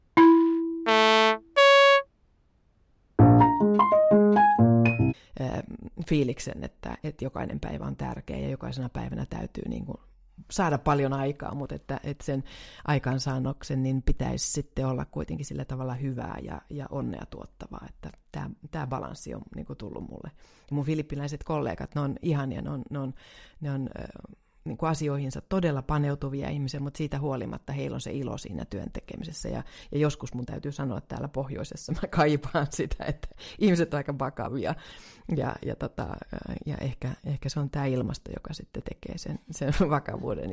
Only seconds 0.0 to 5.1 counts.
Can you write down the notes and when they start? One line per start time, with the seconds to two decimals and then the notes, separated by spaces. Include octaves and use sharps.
0.17 E4 B5
0.87 A3
1.58 C#5
3.19 A#1
3.40 A#5
3.60 G#3
3.79 C6
3.92 D#5
4.11 G#3
4.36 G#5
4.59 A#2
4.85 D#7
4.99 C2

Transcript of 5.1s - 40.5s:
äh, fiiliksen, että, että jokainen päivä on tärkeä ja jokaisena päivänä täytyy niin kuin saada paljon aikaa, mutta että, että sen aikaansaannoksen niin pitäisi sitten olla kuitenkin sillä tavalla hyvää ja, ja onnea tuottavaa, että tämä, tämä balanssi on niin kuin tullut mulle. Ja mun filippiläiset kollegat, ne on ihania, ne on, ne on, ne on niin kuin asioihinsa todella paneutuvia ihmisiä, mutta siitä huolimatta heillä on se ilo siinä työn tekemisessä. Ja, ja joskus mun täytyy sanoa, että täällä pohjoisessa mä kaipaan sitä, että ihmiset on aika vakavia. Ja, ja, tota, ja ehkä, ehkä se on tämä ilmasto, joka sitten tekee sen, sen vakavuuden.